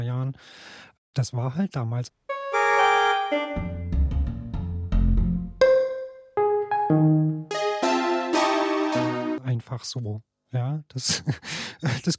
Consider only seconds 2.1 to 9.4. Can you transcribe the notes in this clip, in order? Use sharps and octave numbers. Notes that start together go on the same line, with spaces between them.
C#5
G#4 A#4 D6
G5
D4
F2
C#2
C#2
A#2
F2
F1
F3
C5
G#4
G#5
D#3
G#4 D#5
C4 F4 E5 A5
D#4 E4 G4 D#5 A5 C#6
B2 D#4